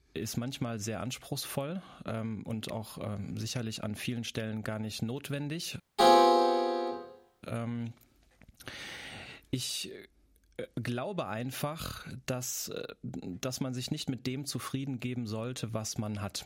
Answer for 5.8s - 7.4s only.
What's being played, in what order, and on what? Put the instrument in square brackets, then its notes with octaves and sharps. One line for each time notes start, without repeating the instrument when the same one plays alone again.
[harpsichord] B3 C4 F4 G4 G#4